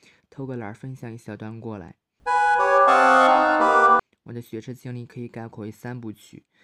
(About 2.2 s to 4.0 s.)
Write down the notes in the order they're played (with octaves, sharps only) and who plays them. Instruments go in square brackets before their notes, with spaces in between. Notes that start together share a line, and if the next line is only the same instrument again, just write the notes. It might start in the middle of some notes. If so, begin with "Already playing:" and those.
[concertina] B4 G#5
G4 C#5
C4 D#5 F5 F#5 A5 C#6
D#4
A#3 G4 B4